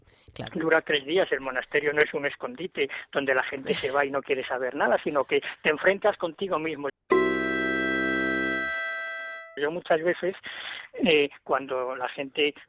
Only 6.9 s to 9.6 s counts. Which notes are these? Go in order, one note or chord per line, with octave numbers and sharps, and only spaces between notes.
C2 F#4 E5 G6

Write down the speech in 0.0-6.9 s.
Dura tres días, el monasterio no es un escondite donde la gente se va y no quiere saber nada, sino que te enfrentas contigo mismo.